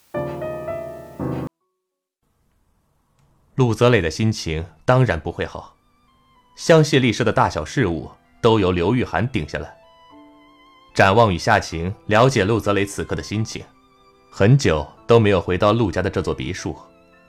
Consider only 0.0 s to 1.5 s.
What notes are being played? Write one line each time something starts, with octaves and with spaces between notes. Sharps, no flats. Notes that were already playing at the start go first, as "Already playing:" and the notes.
D#2 C#3 F3 D5
D#5
E5
E2 C3 D#3 F#3